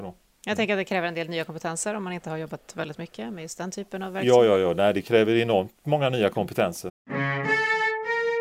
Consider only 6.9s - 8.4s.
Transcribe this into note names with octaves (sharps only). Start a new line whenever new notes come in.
C#3
A4
A#4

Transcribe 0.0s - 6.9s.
Då. Jag tänker att det kräver en del nya kompetenser om man inte har jobbat väldigt mycket med just den typen av verksamhet. Ja, ja, ja. Nej, det kräver enormt många nya kompetenser.